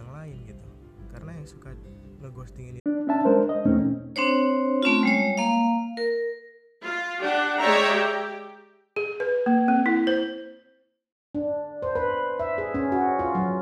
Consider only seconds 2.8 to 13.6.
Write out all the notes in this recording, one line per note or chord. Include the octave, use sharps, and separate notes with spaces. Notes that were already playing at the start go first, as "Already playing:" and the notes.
D4
C#4 D4 E5 A5
G#3 D4 A#4 C5
D#5
E2 B2 A3 C4 C#4 D#4
C4 D4 C5 C#5
A3 C4 C#4 F4
G3 G#3 C#5
A#3 F5
A#4
F4
D4 G4 F#5
G#3 C#5 D5 E5 G5 A#5
G4
G#4
B4
A#3
C4
E4
C5
D4
C5
B4
E5
G#4
C#4
F#4
F4
F#3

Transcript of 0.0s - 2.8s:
yang lain gitu. Karena yang suka ngeghostingin